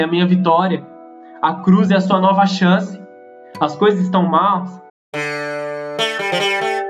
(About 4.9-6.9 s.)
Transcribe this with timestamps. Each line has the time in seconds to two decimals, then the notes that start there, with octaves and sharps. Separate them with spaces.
5.14 D3
5.99 A3
6.19 G3
6.32 F3
6.40 G3
6.61 A3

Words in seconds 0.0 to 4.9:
é a minha vitória. A cruz é a sua nova chance. As coisas estão maus,